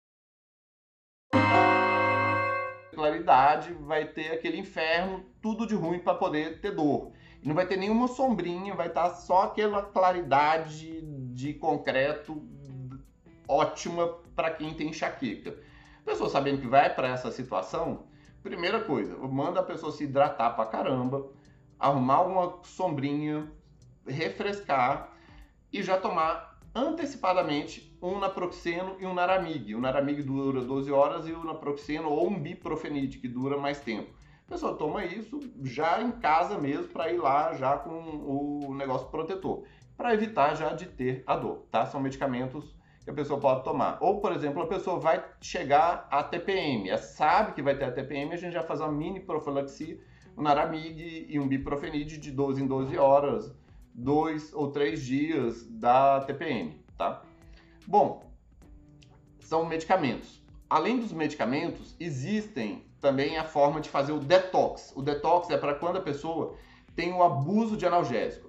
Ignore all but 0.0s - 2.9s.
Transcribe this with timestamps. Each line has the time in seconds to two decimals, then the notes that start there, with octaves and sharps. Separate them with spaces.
1.33 G#2 C4 D#4 C5
1.51 F#4 C#5 F5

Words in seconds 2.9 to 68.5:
claridade, vai ter aquele inferno, tudo de ruim para poder ter dor. Não vai ter nenhuma sombrinha, vai estar só aquela claridade de concreto ótima para quem tem enxaqueca. Pessoa sabendo que vai para essa situação, primeira coisa, manda a pessoa se hidratar para caramba, arrumar uma sombrinha, refrescar e já tomar antecipadamente um naproxeno e um naramig. O naramig dura 12 horas e o naproxeno ou um bipronid que dura mais tempo. A pessoa toma isso já em casa mesmo para ir lá já com o negócio protetor, para evitar já de ter a dor, tá? São medicamentos que a pessoa pode tomar. Ou, por exemplo, a pessoa vai chegar a TPM, ela sabe que vai ter a TPM, a gente já faz uma mini profilaxia, um naramig e um biprofenid de 12 em 12 horas, dois ou três dias da TPM, tá? Bom, são medicamentos. além dos medicamentos, existem também a forma de fazer o detox. O detox é para quando a pessoa tem o abuso de analgésico.